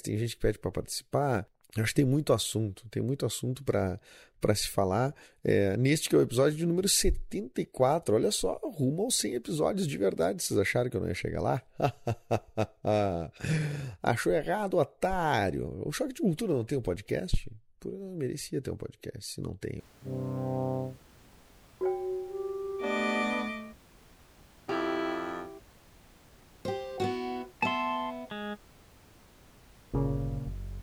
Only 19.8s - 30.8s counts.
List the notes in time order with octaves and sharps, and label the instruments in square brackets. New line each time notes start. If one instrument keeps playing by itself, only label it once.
[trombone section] G2 C3
[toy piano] F#4 C#5 G5
[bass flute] G4
[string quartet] A3 D#5 D6 [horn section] B3 D4
[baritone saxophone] F2 [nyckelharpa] E4 [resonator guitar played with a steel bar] G4
[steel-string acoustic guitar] G4 C5
B3 E4 F#4
[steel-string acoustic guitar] B3 E5 [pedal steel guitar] A5 C6
[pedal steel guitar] G#3
[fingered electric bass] G1 [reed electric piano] A#2 C#3 A#3
[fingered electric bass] F#1